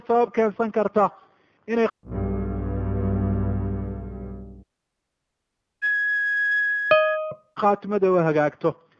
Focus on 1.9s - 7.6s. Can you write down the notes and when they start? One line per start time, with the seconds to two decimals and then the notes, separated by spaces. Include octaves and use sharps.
2.09 B1 G2
5.82 G#6
6.91 D#5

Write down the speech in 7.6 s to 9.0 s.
khaatimada u hagaagto.